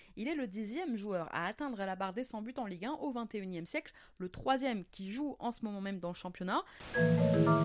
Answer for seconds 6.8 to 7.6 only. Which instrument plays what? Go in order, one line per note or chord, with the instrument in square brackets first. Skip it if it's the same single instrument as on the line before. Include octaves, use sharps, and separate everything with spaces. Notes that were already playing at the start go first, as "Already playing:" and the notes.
[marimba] A2 E3 F3 A#3 B4 G#6
A3 A#4 C#5 D#5
D#3 E4 G#4
E5 A#5 D6 F6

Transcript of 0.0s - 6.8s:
Il est le dixième joueur à atteindre la barre des 100 buts en Ligue 1 au 21e siècle. Le troisième qui joue en ce moment même dans le championnat